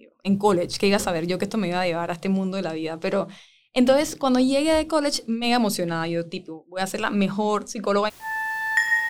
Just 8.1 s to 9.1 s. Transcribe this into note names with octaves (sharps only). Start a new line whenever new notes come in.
A5
A#6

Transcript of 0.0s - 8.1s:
en college, que iba a saber yo que esto me iba a llevar a este mundo de la vida. Pero entonces, cuando llegué de college, mega emocionada, yo tipo, voy a ser la mejor psicóloga